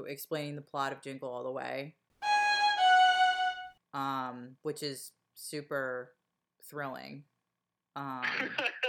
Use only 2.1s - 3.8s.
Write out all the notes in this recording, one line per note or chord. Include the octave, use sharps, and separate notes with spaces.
G#5
F#5